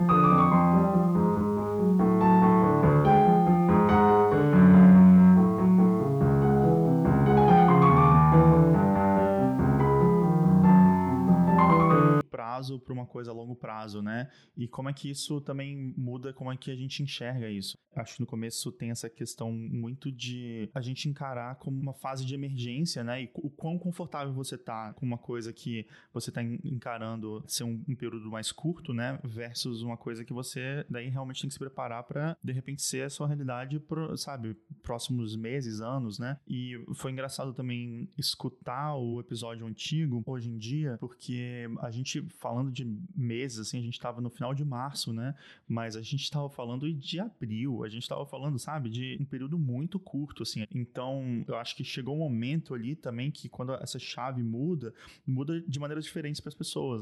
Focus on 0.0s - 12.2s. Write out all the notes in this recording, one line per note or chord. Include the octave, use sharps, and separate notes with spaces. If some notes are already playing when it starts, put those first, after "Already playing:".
Already playing: F3
D3 D#6
D6
F2
C#6
F2 C6
G3
F3
G#2
G#2
G#3
F#3
A2
F#3 A5
A2
D3
D2
G#3 G5
F3
F3
G#2
G#2 F#5
G#3
D3
F#2
F#2 F5
F#3
F#3
A2
F#3
A2
C#3
C#2
G#3 F#5
E3
C3
C#2
G#3 F#5
G#5
F3 G5
F#5
C#3 C6
C#6
D#2
D6
D#2
E3
D3
G2
G2
G3
C3
C#2
G#3 B5
F3
D#3
F#2
F#2 A5
F#3
C3
F2
G3 A5
C6
E3 C6
C#6
D3 D#6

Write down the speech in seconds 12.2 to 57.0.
prazo para uma coisa a longo prazo, né? E como é que isso também muda, como é que a gente enxerga isso. Acho que no começo tem essa questão muito de a gente encarar como uma fase de emergência, né? E o quão confortável você tá com uma coisa que você tá encarando ser um, um período mais curto, né? Versus uma coisa que você daí realmente tem que se preparar para de repente ser a sua realidade, pro, sabe, próximos meses, anos, né? E foi engraçado também escutar o episódio antigo hoje em dia, porque a gente falando de meses, assim, a gente estava no final de março, né? Mas a gente estava falando de abril, a gente estava falando, sabe, de um período muito curto, assim. Então, eu acho que chegou um momento ali também que quando essa chave muda, muda de maneiras diferentes para as pessoas,